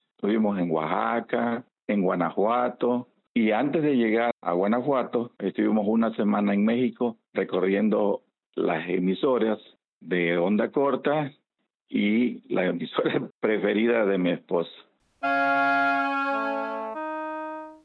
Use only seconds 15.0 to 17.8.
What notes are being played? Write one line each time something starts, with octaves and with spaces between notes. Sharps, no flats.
C#4 F5
A3
D#4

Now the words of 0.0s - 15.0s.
Estuvimos en Oaxaca, en Guanajuato, y antes de llegar a Guanajuato, estuvimos una semana en México recorriendo las emisoras de onda corta y la emisora preferida de mi esposa.